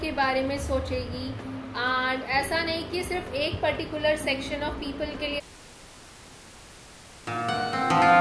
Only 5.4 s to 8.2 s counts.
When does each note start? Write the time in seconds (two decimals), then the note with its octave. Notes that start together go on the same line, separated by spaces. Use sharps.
7.27 A#2
7.48 F#5
7.73 C4
7.90 F3
8.02 F4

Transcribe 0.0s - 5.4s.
के बारे में सोचेगी। एंड ऐसा नहीं कि सिर्फ़ एक पर्टिकुलर सेक्शन ऑफ़ पीपल के लिए